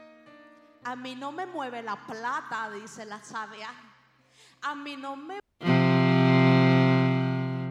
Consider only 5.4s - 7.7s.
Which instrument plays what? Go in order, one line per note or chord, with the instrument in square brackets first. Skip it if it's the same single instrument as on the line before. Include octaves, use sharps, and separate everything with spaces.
[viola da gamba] C3 F3